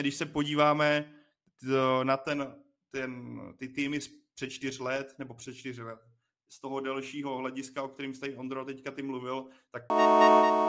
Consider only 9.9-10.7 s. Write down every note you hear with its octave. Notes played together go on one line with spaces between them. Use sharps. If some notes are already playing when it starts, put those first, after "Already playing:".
Already playing: A3 D#4 F#4
A#5
A#5
A#5